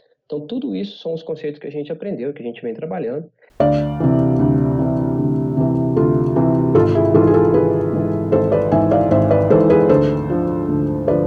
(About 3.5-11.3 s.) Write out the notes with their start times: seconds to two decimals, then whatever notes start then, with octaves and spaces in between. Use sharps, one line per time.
3.60 D2 D5 F5
4.00 C3 E3
4.39 D2
4.79 C3 E3
5.18 D2
5.57 C3 E3
5.96 D2 F4 A4
6.36 C3 E3
6.75 G#1 F4 A4
6.95 E4 G#4
7.14 G#2 E3 F4 A4
7.27 G#4
7.34 F4 A4
7.54 G#1 G#4 B4
7.93 G#2 E3
8.32 G#1 A4 C5
8.52 B4 D5
8.72 G#2 E3 E5 G#5
8.91 D5 F5
9.11 G#1 C5 E5
9.31 B4 D5
9.50 G#2 E3 A4 C5
9.70 G#4 B4
9.89 D2 A4 C5
10.29 D3 F3
10.69 D2
11.08 D3 F3 B4 D5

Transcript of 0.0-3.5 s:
Então, tudo isso são os conceitos que a gente aprendeu, que a gente vem trabalhando.